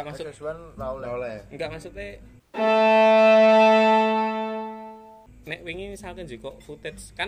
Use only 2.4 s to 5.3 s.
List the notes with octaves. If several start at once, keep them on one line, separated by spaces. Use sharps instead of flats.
A3 A4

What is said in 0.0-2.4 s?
maksud- Sesuan. Ora oleh. enggak maksudnya